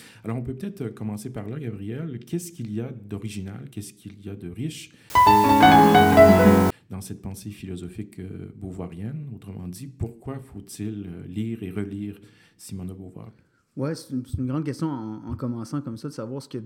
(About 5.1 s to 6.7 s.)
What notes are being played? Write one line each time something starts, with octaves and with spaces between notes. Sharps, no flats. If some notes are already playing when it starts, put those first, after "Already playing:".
B5
G#2 A5
C#4
A5
A1 F#5
G#5
G#3
F#1 F#5
F#1
E5
F#3
B4
F#3